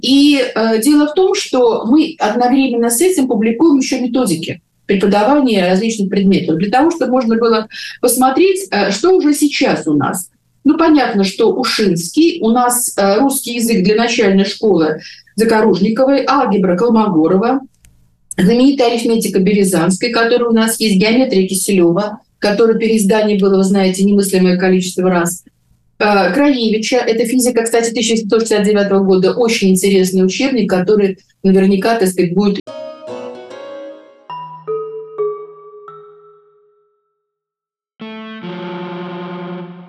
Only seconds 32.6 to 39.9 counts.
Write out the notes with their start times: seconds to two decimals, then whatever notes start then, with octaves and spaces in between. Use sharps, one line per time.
32.67 C#4 D#4 D#5
33.07 F2 A3 B3 B4 C#5 A5
33.35 F#4
33.50 C#4 D#4 G#4 C5 C#5
34.30 B5
34.67 A4
35.18 G#4
35.88 E6
38.01 A3
38.43 F3 F#3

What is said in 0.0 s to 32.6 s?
И э, дело в том, что мы одновременно с этим публикуем еще методики преподавания различных предметов, для того, чтобы можно было посмотреть, э, что уже сейчас у нас. Ну, понятно, что Ушинский, у нас э, русский язык для начальной школы Закоружниковой, алгебра Колмогорова, знаменитая арифметика Березанской, которая у нас есть, геометрия Киселева, которое переиздание было, вы знаете, немыслимое количество раз. Э, Краевича, это физика, кстати, 1969 года, очень интересный учебник, который наверняка, так сказать, будет